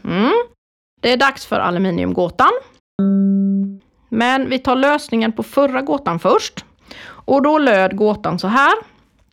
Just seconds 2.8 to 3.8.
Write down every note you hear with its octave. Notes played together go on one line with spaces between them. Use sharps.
G3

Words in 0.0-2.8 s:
Mm. Det är dags för aluminiumgåtan.